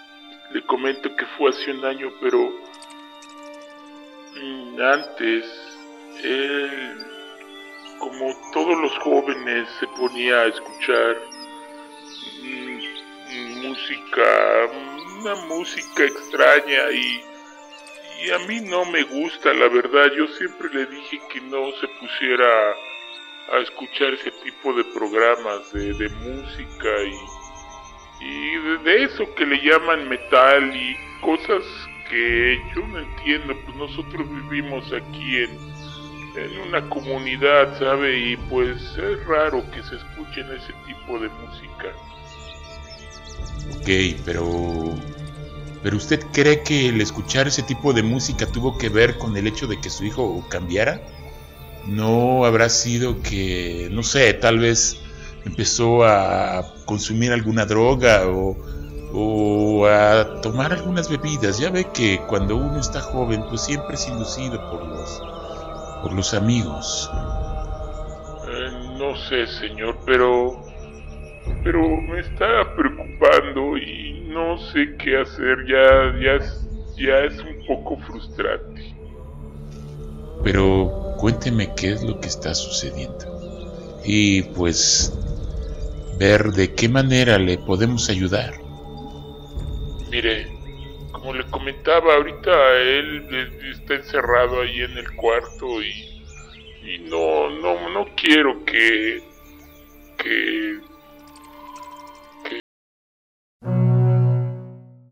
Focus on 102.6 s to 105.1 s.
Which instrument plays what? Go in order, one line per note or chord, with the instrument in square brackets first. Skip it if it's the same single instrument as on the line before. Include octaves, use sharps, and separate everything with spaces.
[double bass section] B2 F#3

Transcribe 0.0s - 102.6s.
le comento que fue hace un año, pero mm, antes, él, como todos los jóvenes, se ponía a escuchar mm, música una música extraña y, y a mí no me gusta, la verdad. Yo siempre le dije que no se pusiera a escuchar ese tipo de programas de, de música y, y de, eso que le llaman metal y cosas que yo no entiendo. Pues nosotros vivimos aquí en, en una comunidad, ¿sabe? Y pues es raro que se escuchen ese tipo de música. Ok, pero... ¿Pero usted cree que el escuchar ese tipo de música tuvo que ver con el hecho de que su hijo cambiara? ¿No habrá sido que, no sé, tal vez empezó a consumir alguna droga o, o a tomar algunas bebidas? Ya ve que cuando uno está joven, pues siempre es inducido por los, por los amigos. Eh, no sé, señor, pero pero me está preocupando y no sé qué hacer, ya, ya, es, ya es un poco frustrante. Pero cuénteme qué es lo que está sucediendo y pues ver de qué manera le podemos ayudar. Mire, como le comentaba ahorita, él está encerrado ahí en el cuarto y, y no, no, no quiero que, que que